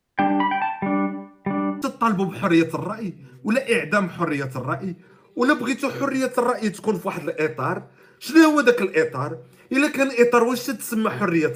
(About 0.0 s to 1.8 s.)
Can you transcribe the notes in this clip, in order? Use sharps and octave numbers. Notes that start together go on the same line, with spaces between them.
G3 D4 G5
B5
G5
A5
G3 D4
G3 D4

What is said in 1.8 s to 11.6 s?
تطالبوا بحرية الرأي ولا إعدام حرية الرأي؟ ولا بغيتوا حرية الرأي تكون في واحد الإطار؟ شنو هو ذاك الإطار؟ إلا كان اطار واش تتسمى حرية